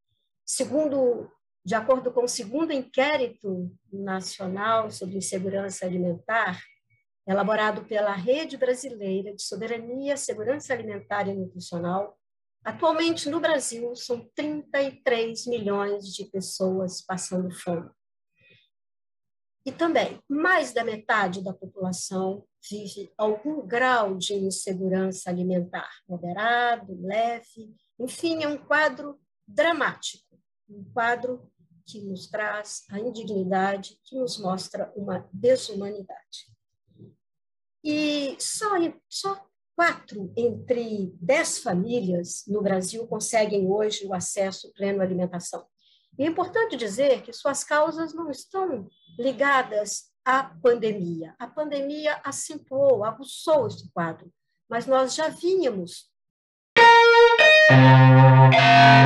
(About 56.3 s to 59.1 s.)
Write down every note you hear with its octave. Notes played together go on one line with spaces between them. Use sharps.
A#4
D#5
C3
C3 F5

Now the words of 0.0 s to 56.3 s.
Segundo, de acordo com o segundo inquérito nacional sobre insegurança alimentar, elaborado pela Rede Brasileira de Soberania, Segurança Alimentar e Nutricional, Atualmente, no Brasil, são 33 milhões de pessoas passando fome. E também, mais da metade da população vive algum grau de insegurança alimentar, moderado, leve, enfim, é um quadro dramático, um quadro que nos traz a indignidade, que nos mostra uma desumanidade. E só, só Quatro entre dez famílias no Brasil conseguem hoje o acesso pleno à alimentação. E é importante dizer que suas causas não estão ligadas à pandemia. A pandemia acentuou, aguçou esse quadro, mas nós já vínhamos